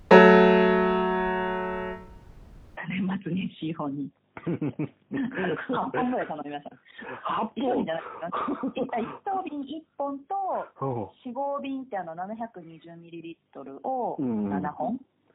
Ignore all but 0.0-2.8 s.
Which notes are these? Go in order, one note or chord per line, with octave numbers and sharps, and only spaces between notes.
F#3 A3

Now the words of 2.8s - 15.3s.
年末年始用に。8本。ぐらい頼みました。8本。じゃなくて、一 等瓶1本。と、お4合瓶ってあの 720ml をうん7本。